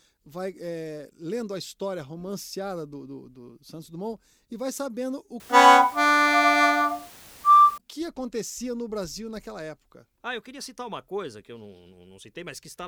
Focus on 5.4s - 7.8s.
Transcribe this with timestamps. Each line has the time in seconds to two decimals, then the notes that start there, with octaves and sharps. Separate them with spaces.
5.52 B3 C#4 F#5 G5 B5
5.95 D4 F5 D6
7.46 D6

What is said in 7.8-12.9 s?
que acontecia no Brasil naquela época. Ah, eu queria citar uma coisa que eu não, não, não citei, mas que está